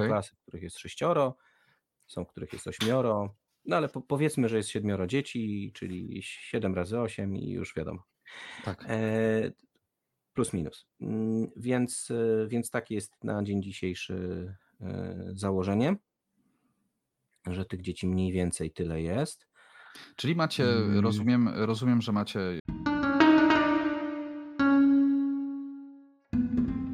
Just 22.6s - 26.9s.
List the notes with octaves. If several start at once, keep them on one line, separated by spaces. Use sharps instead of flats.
D#4
D4
C#4
D#4
D4
D#4
D4
C#4
B3
B3
C4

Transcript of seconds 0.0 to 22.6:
są klasy, w których jest sześcioro, są, w których jest ośmioro, no ale po, powiedzmy, że jest siedmioro dzieci, czyli 7 razy 8 i już wiadomo. Tak. E, plus minus. Mm, więc, e, więc takie jest na dzień dzisiejszy e, założenie, że tych dzieci mniej więcej tyle jest. Czyli macie, mm. rozumiem, rozumiem, że macie